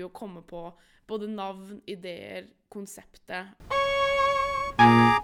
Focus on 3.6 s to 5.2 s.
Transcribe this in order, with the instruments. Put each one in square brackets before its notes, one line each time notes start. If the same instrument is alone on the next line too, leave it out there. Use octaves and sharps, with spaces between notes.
[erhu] C#5 [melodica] C#6
[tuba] A#2 [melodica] G#4 A#5 D6 [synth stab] G#5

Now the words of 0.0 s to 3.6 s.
vi å komme på både navn, ideer, konseptet,